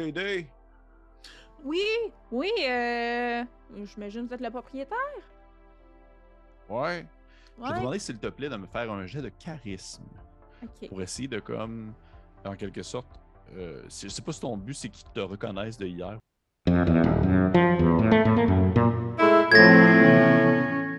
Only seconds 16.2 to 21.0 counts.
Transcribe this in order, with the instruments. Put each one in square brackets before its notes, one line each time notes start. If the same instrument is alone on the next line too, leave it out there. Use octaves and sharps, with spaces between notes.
[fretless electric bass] F2
E2
D#1
F#2
F3
E2
A2
A3
A2
A#3
F#2
A#2
[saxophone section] G#3 A3 E4
[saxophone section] A2 [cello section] F3 A3 C4 [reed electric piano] F4 [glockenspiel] G#6 A#6
[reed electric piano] C3 E3 B3 [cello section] C#4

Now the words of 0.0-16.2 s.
aider? Oui, oui, euh... J'imagine que vous êtes le propriétaire. Ouais. Je vais te demander, s'il te plaît, de me faire un jet de charisme pour essayer de, comme, en quelque sorte, euh, je sais pas si ton but, c'est qu'ils te reconnaissent de hier